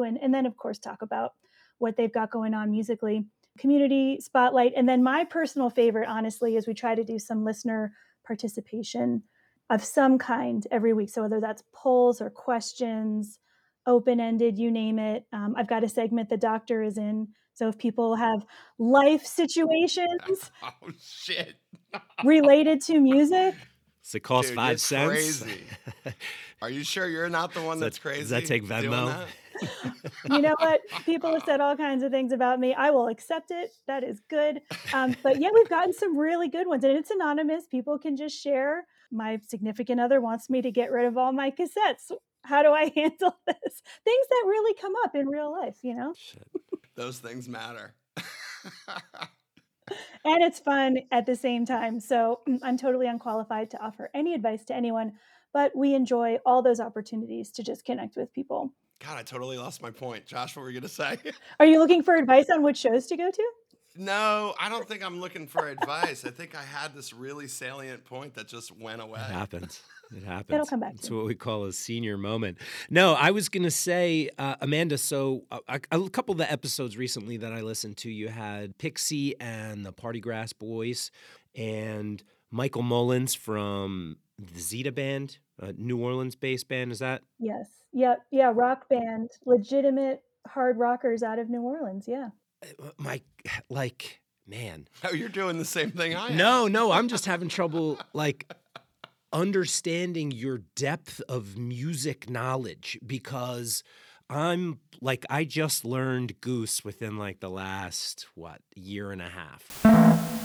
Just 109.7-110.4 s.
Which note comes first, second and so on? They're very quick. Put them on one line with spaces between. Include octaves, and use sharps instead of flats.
A3 A#3 E3